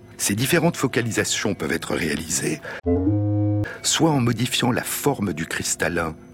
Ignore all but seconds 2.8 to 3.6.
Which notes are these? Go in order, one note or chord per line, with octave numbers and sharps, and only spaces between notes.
F2
F#2
G#2